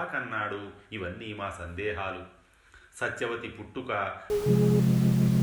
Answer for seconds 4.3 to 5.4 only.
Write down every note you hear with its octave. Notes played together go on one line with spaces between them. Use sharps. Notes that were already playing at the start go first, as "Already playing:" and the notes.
Already playing: G#4
C3 F3 G#3